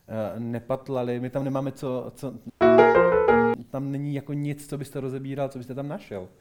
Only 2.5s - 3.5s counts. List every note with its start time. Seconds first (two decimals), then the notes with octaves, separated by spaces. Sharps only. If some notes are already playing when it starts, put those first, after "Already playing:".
2.61 A#2 E4 F#4
2.78 G#4 A#4
2.95 F3 A#4 C5
3.12 A4 B4
3.28 A#2 G#4 A#4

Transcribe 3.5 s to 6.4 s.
tam není jako nic, co byste rozebíral, co byste tam našel.